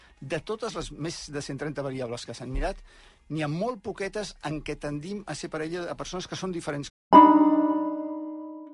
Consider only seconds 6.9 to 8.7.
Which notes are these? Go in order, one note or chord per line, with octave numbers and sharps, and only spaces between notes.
D4 D#4 B5